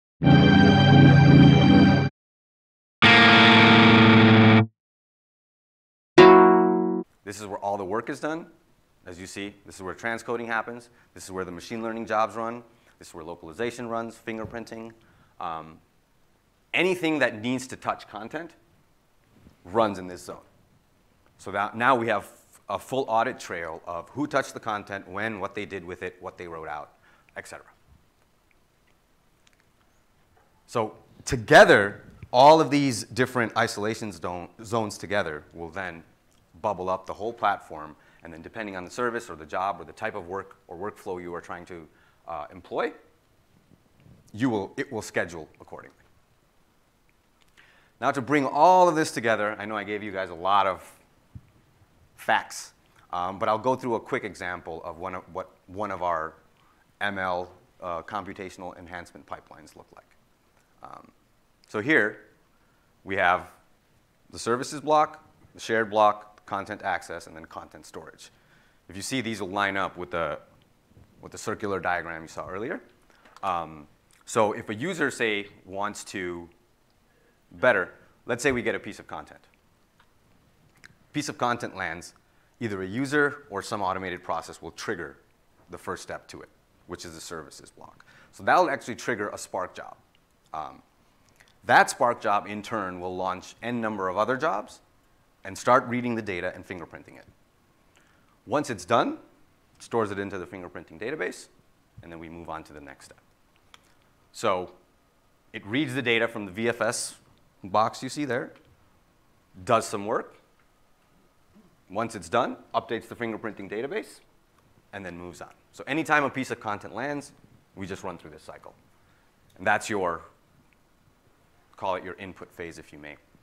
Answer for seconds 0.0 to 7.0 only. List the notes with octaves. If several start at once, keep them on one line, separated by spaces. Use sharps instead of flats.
E2 G2 C#3 G5 G6
A2 A#3
F#3 A#3 E4 F#4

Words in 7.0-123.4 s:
This is where all the work is done. As you see, this is where transcoding happens. This is where the machine learning jobs run. This is where localization runs, fingerprinting. Um, anything that needs to touch content runs in this zone. So that now we have a full audit trail of who touched the content, when, what they did with it, what they wrote out, etc. So together, all of these different isolation zones together will then bubble up the whole platform, and then depending on the service or the job or the type of work or workflow you are trying to uh, employ, you will, it will schedule accordingly. Now to bring all of this together, I know I gave you guys a lot of facts, um, but I'll go through a quick example of, one of what one of our ML uh, computational enhancement pipelines look like. Um, so here we have the services block, the shared block, content access, and then content storage. If you see, these will line up with the, with the circular diagram you saw earlier. Um, so if a user, say, wants to better, let's say we get a piece of content. Piece of content lands, either a user or some automated process will trigger the first step to it, which is the services block. So that'll actually trigger a Spark job. Um, that Spark job, in turn, will launch n number of other jobs and start reading the data and fingerprinting it. Once it's done, stores it into the fingerprinting database, and then we move on to the next step. So it reads the data from the VFS box you see there, does some work. Once it's done, updates the fingerprinting database, and then moves on. So anytime a piece of content lands, we just run through this cycle. And that's your, call it your input phase, if you may.